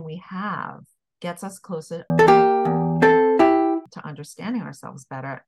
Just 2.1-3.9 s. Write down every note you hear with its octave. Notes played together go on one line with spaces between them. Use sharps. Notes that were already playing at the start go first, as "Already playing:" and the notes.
Already playing: E2
A4
A#3 G4
E2
C4 A4
E4 G4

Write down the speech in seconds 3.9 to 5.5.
to understanding ourselves better